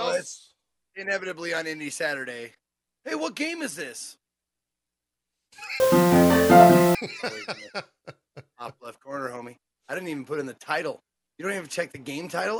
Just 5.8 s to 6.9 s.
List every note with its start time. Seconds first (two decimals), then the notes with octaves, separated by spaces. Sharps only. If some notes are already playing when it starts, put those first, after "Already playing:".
Already playing: C5
5.92 F3
6.12 F2
6.30 A3 D5
6.50 F3 F5
6.60 E5
6.69 F3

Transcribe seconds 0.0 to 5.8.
Oh, else? Inevitably on Indie Saturday. Hey, what game is this?